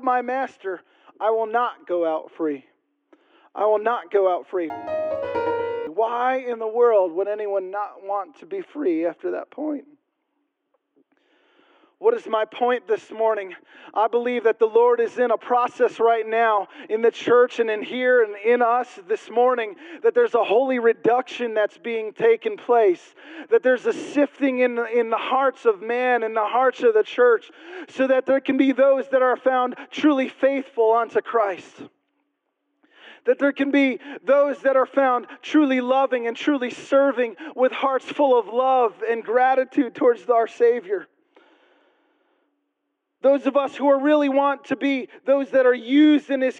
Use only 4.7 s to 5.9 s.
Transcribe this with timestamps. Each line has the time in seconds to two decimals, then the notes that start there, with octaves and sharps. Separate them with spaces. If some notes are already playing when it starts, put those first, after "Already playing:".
Already playing: F5 G#5 A#5
4.87 D#5
5.11 C#5
5.22 B4
5.35 A#4
5.46 A#4
5.58 B4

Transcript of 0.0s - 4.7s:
my master, I will not go out free. I will not go out free.